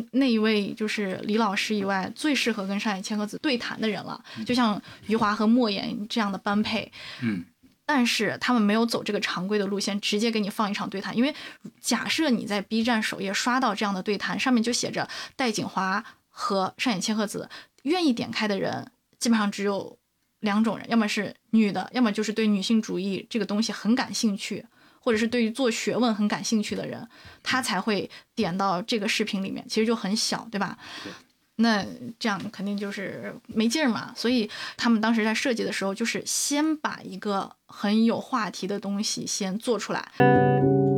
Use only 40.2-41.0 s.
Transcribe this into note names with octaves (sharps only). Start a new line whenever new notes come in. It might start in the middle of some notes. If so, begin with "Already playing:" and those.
Already playing: C#3 G3 B3 C#4
C#3
G3 C#4